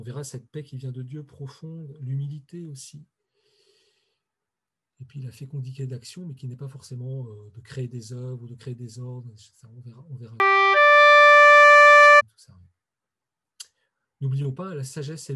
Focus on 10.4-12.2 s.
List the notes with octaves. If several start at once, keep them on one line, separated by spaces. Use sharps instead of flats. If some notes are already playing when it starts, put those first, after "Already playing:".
Already playing: G4
D5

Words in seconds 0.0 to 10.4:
verra cette paix qui vient de Dieu profonde, l'humilité aussi. Et puis la fécondité d'action, mais qui n'est pas forcément euh, de créer des œuvres ou de créer des ordres. on, verra, on verra